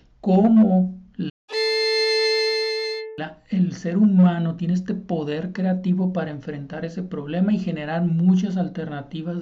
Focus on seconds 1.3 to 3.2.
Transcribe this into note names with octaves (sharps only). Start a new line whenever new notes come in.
A4 C7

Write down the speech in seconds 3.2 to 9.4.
el ser humano tiene este poder creativo para enfrentar ese problema y generar muchas alternativas